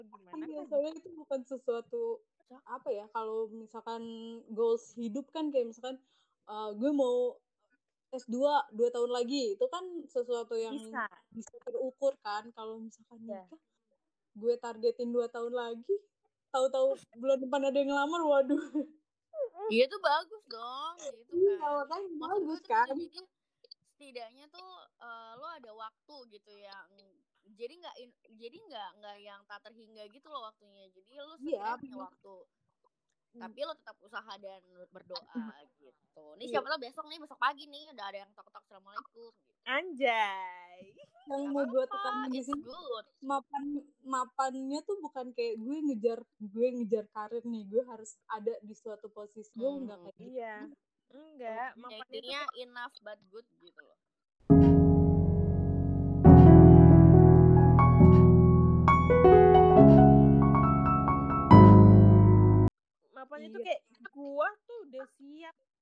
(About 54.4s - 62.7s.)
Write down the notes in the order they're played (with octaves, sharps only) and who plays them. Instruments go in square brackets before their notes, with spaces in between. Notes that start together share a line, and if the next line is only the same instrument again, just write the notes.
[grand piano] F#1 E2 C#3 G#4
E1 E2 C#3 F#3 F#4
E4
E4
F#4
F#4
G#5
C#6
E2 B2 F#3
C#6
B4
F#4
G#4
F#5
F#5
C#2 C#3 G#3 E5
F#5
C#6
C#6
E6
E6
C#6
E6
G#1 G#2 F#3 B5